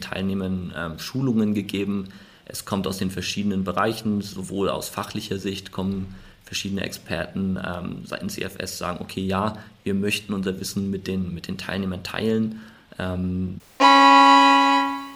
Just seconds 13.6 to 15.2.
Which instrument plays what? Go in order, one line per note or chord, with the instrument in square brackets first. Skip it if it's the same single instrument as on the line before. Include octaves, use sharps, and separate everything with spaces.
[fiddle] C#4 B5